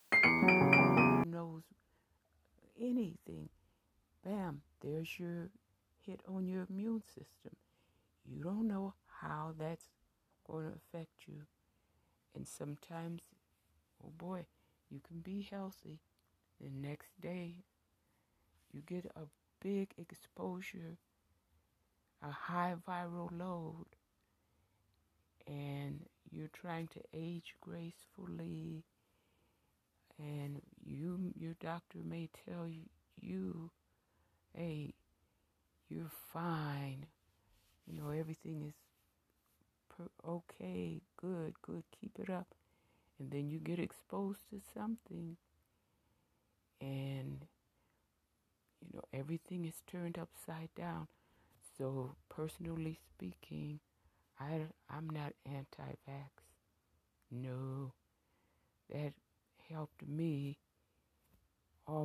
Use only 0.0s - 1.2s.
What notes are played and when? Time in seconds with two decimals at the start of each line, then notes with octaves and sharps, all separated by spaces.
0.12 C7
0.23 E2 C#7
0.42 F#3
0.48 D7
0.61 C#3
0.73 D7
0.78 E2
0.97 E2 D#7